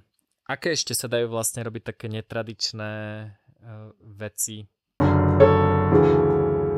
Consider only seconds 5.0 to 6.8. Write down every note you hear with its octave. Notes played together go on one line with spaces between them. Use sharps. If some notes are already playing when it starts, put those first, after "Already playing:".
Already playing: F#1 F#2 D3
A4 C#5
D2 C#3 E3